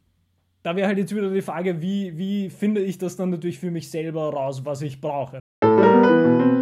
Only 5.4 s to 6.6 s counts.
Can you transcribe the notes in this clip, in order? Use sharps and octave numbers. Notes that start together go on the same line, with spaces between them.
A2 A4
G3
A#4
B3
B4
E3
B2
C4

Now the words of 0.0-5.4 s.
da wäre halt jetzt wieder die Frage, wie, wie finde ich das dann natürlich für mich selber raus, was ich brauche.